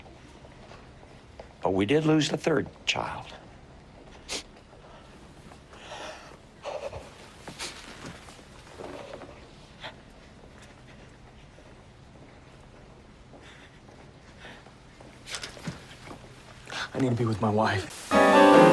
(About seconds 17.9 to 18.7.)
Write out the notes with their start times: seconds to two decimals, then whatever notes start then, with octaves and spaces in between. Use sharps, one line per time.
18.11 G3 B3 C#4 D#5
18.33 C4 D4 G4 B4 C#5 A5
18.52 D#3 F3 G#3 B3 C4 D#4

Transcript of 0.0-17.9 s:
But we did lose the third child. I need to be with my wife.